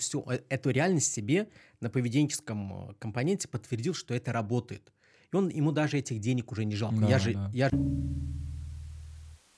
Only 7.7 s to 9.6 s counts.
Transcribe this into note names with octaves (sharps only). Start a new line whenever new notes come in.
D#1 C#3 C#4 D4